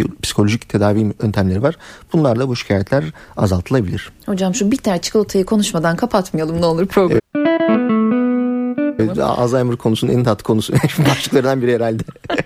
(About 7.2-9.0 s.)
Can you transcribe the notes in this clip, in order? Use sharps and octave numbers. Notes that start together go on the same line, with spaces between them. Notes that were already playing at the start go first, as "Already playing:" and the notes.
D4
E4
E4
A3
B3
A3
B3
D4